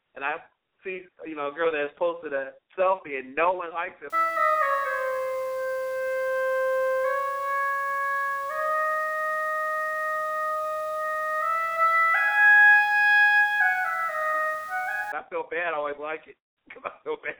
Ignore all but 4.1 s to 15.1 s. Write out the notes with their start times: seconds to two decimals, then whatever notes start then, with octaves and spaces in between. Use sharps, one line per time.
4.13 E5
4.37 D#5
4.56 D#5
4.62 C#5
4.85 C5
7.04 C#5
8.50 D#5
11.42 E5
11.78 E5
12.15 G#5
13.61 F#5
13.85 E5
14.09 D#5
14.34 D#5
14.70 F#5
14.88 G#5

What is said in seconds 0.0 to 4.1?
and I see you know a girl that has posted a selfie and no one likes it,